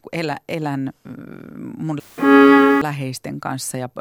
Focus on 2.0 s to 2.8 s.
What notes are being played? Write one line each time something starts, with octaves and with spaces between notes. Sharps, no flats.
C#4 G#4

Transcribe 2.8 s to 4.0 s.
läheisten kanssa ja